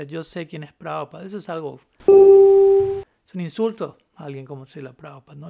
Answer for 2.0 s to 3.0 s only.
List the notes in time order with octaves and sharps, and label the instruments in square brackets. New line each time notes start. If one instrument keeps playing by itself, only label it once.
[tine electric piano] G4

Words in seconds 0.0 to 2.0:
Yo sé quién es Prabhupada. Eso es algo,